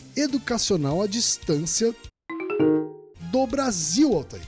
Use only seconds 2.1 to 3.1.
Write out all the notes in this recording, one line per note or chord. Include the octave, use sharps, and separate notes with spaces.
E4
F#4
G#4
D#3 F#4 A4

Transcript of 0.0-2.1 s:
educacional à distância